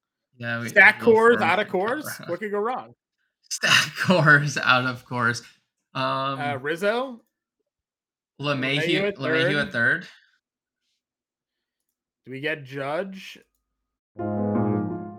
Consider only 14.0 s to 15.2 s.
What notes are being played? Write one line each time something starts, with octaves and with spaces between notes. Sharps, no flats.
G#2 F4
B3
A#2
F3
F4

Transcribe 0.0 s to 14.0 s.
Yeah, we Stack cores, out of cores. What could go wrong? Stack cores out of course. Um, Uh, Rizzo, LeMahieu, LeMahieu at LeMahieu at third. do we get Judge?